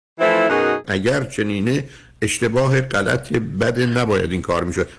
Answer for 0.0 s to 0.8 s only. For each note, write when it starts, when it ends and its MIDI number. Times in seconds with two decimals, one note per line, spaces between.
0.20 0.47 52
0.20 0.47 53
0.20 0.47 57
0.20 0.47 60
0.20 0.47 64
0.49 0.74 42
0.49 0.74 47
0.49 0.74 63
0.49 0.74 66
0.49 0.74 68
0.49 0.74 70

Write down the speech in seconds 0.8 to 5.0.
اگر چنینه اشتباه غلط بد نباید این کار می‌شد